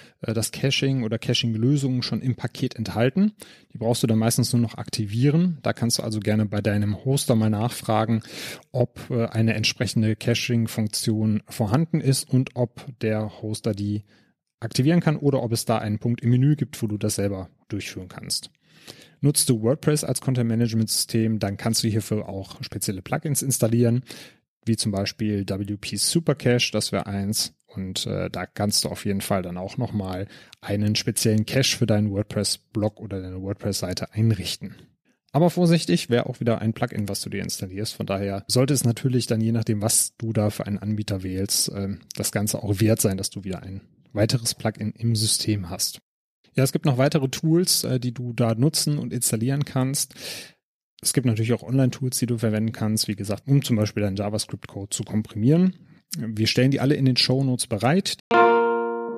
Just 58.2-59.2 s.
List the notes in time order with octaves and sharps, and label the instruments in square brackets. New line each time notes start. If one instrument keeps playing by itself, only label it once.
[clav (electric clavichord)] A#3 F4